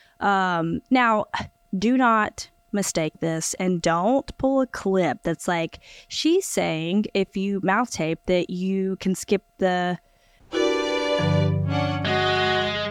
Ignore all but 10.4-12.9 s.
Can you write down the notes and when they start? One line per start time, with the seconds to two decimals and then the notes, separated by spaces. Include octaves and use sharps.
10.53 D4 E4 F#4 G4 A#4 B4 D5
11.18 G2 D3 F3
11.68 C#4 D4 F#5
12.05 G#3 F#4 D#5